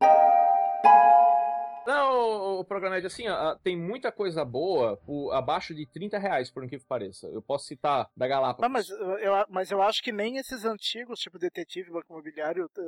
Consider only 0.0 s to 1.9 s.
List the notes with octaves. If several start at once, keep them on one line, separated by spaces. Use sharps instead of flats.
D#5 F5 G5 A#5
F5 G#5 B5